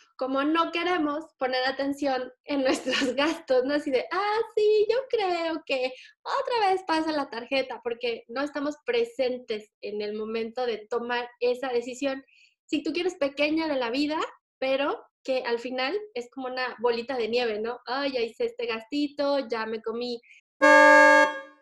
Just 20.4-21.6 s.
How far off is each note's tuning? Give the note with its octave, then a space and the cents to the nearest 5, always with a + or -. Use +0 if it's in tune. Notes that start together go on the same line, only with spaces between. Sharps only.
D4 +20 C#5 -30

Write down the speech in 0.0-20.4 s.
como no queremos poner atención en nuestros gastos, ¿no? Así de, ah, sí, yo creo que otra vez pasa la tarjeta, porque no estamos presentes en el momento de tomar esa decisión. Si tú quieres pequeña de la vida, pero que al final es como una bolita de nieve, ¿no? Ah, ya hice este gastito, ya me comí